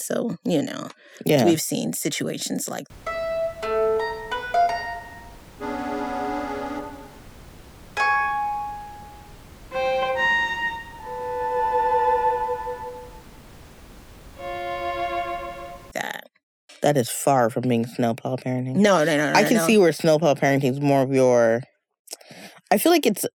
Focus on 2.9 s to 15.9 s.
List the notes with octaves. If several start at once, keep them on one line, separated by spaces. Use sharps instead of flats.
E5
A3
A#5
B4
F5
A#5
B3 C#4 D4 G#4
G#5 C#6
C5 G5
A#5
B4 A5
F4 C#5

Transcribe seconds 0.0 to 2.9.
so, you know, Yeah. we've seen situations like